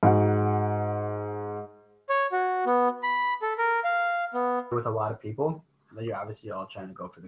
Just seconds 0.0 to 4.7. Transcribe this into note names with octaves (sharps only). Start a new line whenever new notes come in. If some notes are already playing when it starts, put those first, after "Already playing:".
G#2 F#4 F#5
C#5
F#4
B3
B5
A4
A#4
F5
B3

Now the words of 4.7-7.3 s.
with a lot of people. And then you're obviously all trying to go for the